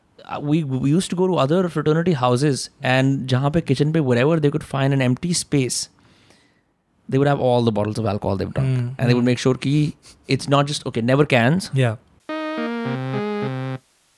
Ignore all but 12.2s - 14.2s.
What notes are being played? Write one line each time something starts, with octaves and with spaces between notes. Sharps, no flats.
D#4
A#3
C3
G#3
C3